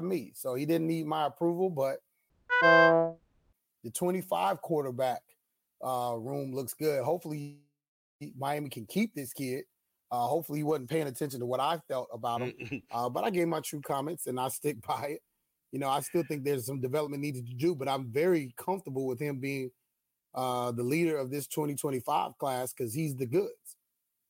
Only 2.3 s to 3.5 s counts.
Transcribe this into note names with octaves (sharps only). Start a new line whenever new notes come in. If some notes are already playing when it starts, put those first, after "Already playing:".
B4
E3 C5